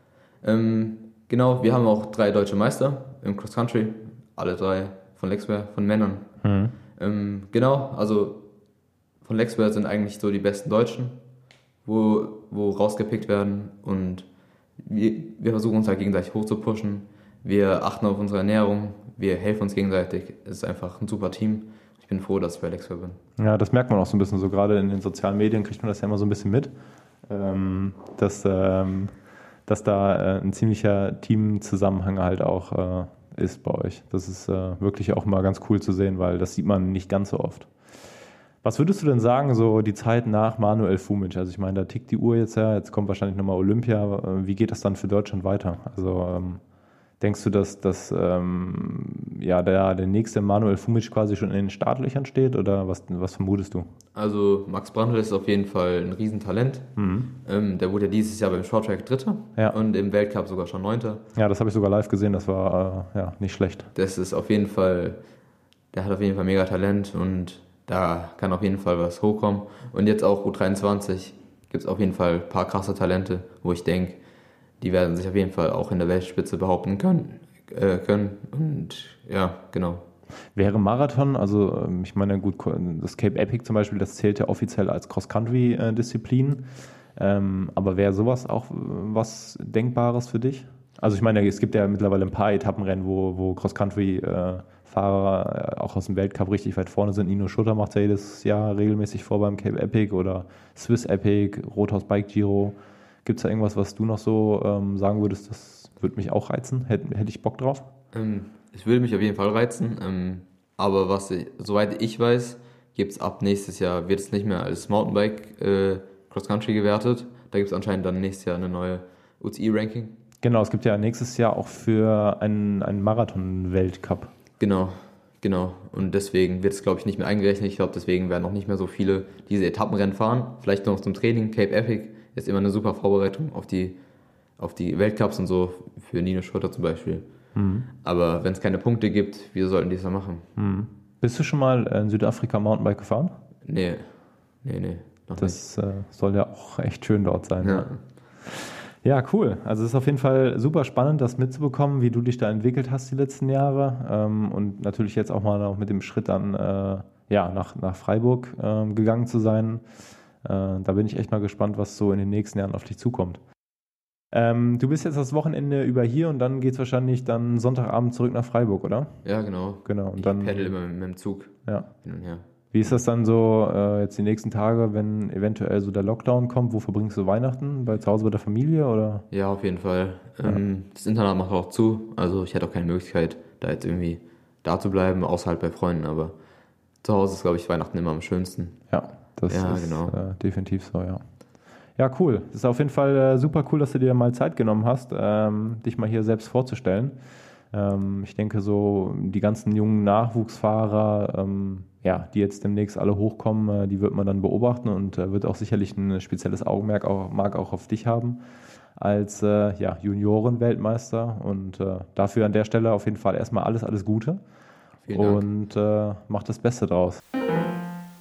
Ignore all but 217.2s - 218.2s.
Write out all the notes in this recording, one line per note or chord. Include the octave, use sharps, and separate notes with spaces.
C4
A#4
E3
F3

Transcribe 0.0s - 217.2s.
Ähm, genau, wir haben auch drei deutsche Meister im Cross Country. Alle drei von Lexware, von Männern. Mhm. Ähm, genau, also von Lexware sind eigentlich so die besten Deutschen, wo, wo rausgepickt werden und wir, wir versuchen uns halt gegenseitig hochzupushen. Wir achten auf unsere Ernährung, wir helfen uns gegenseitig. Es ist einfach ein super Team. Ich bin froh, dass ich bei Lexware bin. Ja, das merkt man auch so ein bisschen. So gerade in den sozialen Medien kriegt man das ja immer so ein bisschen mit, ähm, dass, ähm, dass da äh, ein ziemlicher Teamzusammenhang halt auch äh, ist bei euch. Das ist äh, wirklich auch mal ganz cool zu sehen, weil das sieht man nicht ganz so oft. Was würdest du denn sagen, so die Zeit nach Manuel Fumic? Also ich meine, da tickt die Uhr jetzt ja, jetzt kommt wahrscheinlich nochmal Olympia. Äh, Wie geht das dann für Deutschland weiter? Also ähm, denkst du, dass, dass ähm, ja, der, der nächste Manuel Fumic quasi schon in den Startlöchern steht oder was, was vermutest du? Also Max Brandl ist auf jeden Fall ein Riesentalent. Ähm, der wurde ja dieses Jahr beim Shorttrack Dritter Ja. und im Weltcup sogar schon Neunter. Ja, das habe ich sogar live gesehen, das war äh, ja nicht schlecht. Das ist auf jeden Fall, der hat auf jeden Fall mega Talent und da kann auf jeden Fall was hochkommen. Und jetzt auch U23 gibt es auf jeden Fall ein paar krasse Talente, wo ich denke, die werden sich auf jeden Fall auch in der Weltspitze behaupten können. Äh, können. Und ja, genau. Wäre Marathon, also ähm, ich meine, gut, das Cape Epic zum Beispiel, das zählt ja offiziell als Cross-Country-Disziplin. Ähm, aber wäre sowas auch äh, was Denkbares für dich? Also ich meine, es gibt ja mittlerweile ein paar Etappenrennen, wo, wo Cross-Country-Fahrer äh, auch aus dem Weltcup richtig weit vorne sind. Nino Schutter macht ja jedes Jahr regelmäßig vor beim Cape Epic oder Swiss Epic, Rothaus Bike Giro. Gibt es da irgendwas, was du noch so ähm, sagen würdest, das würde mich auch reizen? Hätte hätte ich Bock drauf? Ähm, es würde mich auf jeden Fall reizen. Ähm, aber was ich, soweit ich weiß, gibt es ab nächstes Jahr, wird es nicht mehr als Mountainbike äh, Cross-Country gewertet. Da gibt es anscheinend dann nächstes Jahr eine neue UCI-Ranking. Genau, es gibt ja nächstes Jahr auch für einen, einen Marathon-Weltcup. Genau, genau. Und deswegen wird es, glaube ich, nicht mehr eingerechnet. Ich glaube, deswegen werden auch nicht mehr so viele diese Etappenrennen fahren. Vielleicht noch zum Training. Cape Epic ist immer eine super Vorbereitung auf die, auf die Weltcups und so, für Nino Schurter zum Beispiel. Aber wenn es keine Punkte gibt, wieso sollten die es dann machen? Bist du schon mal in Südafrika Mountainbike gefahren? Nee, nee, nee, noch. Das äh, soll ja auch echt schön dort sein. Ja. Ja, cool. Also es ist auf jeden Fall super spannend, das mitzubekommen, wie du dich da entwickelt hast die letzten Jahre. Ähm, und natürlich jetzt auch mal noch mit dem Schritt dann äh, ja, nach, nach Freiburg ähm, gegangen zu sein. Äh, da bin ich echt mal gespannt, was so in den nächsten Jahren auf dich zukommt. Ähm, du bist jetzt das Wochenende über hier und dann geht's wahrscheinlich dann Sonntagabend zurück nach Freiburg, oder? Ja, genau. Genau. Und Ich dann, pendel immer mit, mit dem Zug ja. hin und her. Wie ist das dann so äh, jetzt die nächsten Tage, wenn eventuell so der Lockdown kommt? Wo verbringst du Weihnachten? Bei zu Hause bei der Familie oder? Ja, auf jeden Fall. Ähm, das Internat macht auch zu, also ich hätte auch keine Möglichkeit, da jetzt irgendwie da zu bleiben, außer halt bei Freunden, aber zu Hause ist, glaube ich, Weihnachten immer am schönsten. Ja, das Ja, ist genau. äh, definitiv so, ja. Ja, cool. Das ist auf jeden Fall äh, super cool, dass du dir mal Zeit genommen hast, ähm, dich mal hier selbst vorzustellen. Ähm, ich denke, so die ganzen jungen Nachwuchsfahrer, ähm, ja, die jetzt demnächst alle hochkommen, äh, die wird man dann beobachten und äh, wird auch sicherlich ein spezielles Augenmerk auch, mag auch auf dich haben als äh, ja, Junioren-Weltmeister. Und äh, dafür an der Stelle auf jeden Fall erstmal alles, alles Gute und äh, mach das Beste draus.